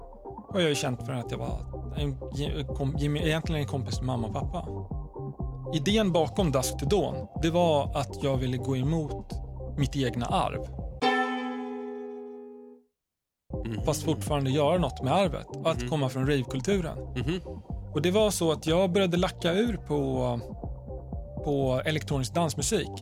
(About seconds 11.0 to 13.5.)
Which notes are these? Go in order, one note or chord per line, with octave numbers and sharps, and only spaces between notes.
B3 G#4 A4